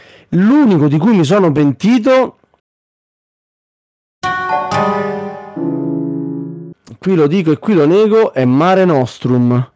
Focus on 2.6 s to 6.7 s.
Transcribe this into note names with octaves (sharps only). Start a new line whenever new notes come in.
F#4 G5
D5 F#5 A5
G3 G#3 D#5 D#6
C#3 E3 F3